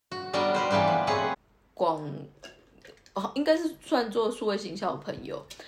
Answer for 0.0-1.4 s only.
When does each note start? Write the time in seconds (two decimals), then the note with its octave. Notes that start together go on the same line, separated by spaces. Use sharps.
0.12 F#4
0.33 G3 B3 D4 F#4 A#4 D#5
0.54 G3 B4 C5
0.70 E3 A#3 B3 D4 G4
0.87 F3
1.07 A3 C4 G#4 B4 C#5 F#5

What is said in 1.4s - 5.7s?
广哦，应该是算做数位行销的朋友，